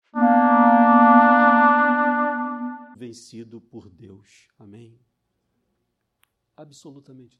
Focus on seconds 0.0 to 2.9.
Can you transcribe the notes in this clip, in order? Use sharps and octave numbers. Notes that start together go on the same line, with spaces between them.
A#3 B3 D4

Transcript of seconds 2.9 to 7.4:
vencido por Deus. Amém? Absolutamente